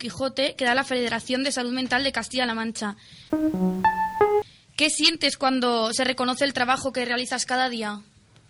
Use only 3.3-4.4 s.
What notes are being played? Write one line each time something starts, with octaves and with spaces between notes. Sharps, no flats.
D#4
F#3
A5
G#4